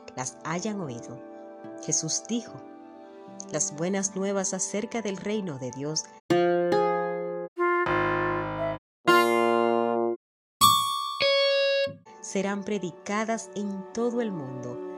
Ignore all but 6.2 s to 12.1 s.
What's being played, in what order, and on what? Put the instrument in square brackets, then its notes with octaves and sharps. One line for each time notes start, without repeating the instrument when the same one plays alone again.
[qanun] F3
G#4
[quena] F4
[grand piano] G#1 [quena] F4
[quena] E5
[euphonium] A#2 [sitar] F4
[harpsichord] C#6 D6
[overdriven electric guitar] C#5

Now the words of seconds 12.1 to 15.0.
serán predicadas en todo el mundo,